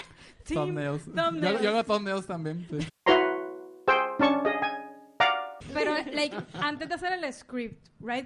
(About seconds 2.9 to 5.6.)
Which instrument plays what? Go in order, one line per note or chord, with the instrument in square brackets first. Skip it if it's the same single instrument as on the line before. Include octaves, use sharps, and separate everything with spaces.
[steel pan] E4 F#4 B4 C#5 A#5 C6
G#4 C5 G5 E6
C#4 D4 A5 C#6
G#4 D#5
G#5
D5 F5 F#5 A#5 D6